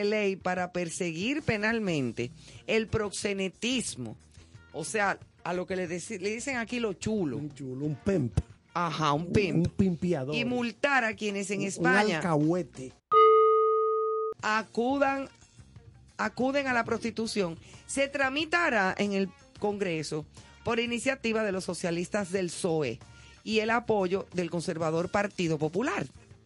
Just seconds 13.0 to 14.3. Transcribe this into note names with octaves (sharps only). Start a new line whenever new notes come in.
A4 D#6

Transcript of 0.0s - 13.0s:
ley para perseguir penalmente el proxenetismo, o sea, a lo que le, le dicen aquí lo chulo, Un chulo, un pimp. Ajá, un pimp, un pimpiador. y multar a quienes en Un- Un España alcahuete.